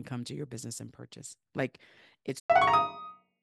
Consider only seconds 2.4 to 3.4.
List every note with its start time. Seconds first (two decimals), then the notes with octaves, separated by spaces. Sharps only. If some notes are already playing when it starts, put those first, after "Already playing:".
2.50 E5
2.56 F#5
2.61 C#6
2.67 A#5
2.73 D#6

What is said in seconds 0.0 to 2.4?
come to your business and purchase. Like it's